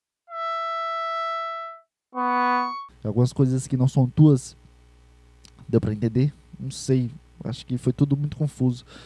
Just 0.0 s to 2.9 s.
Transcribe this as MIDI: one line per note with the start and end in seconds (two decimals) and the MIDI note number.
0.30 1.80 76
2.15 2.68 59
2.15 2.87 85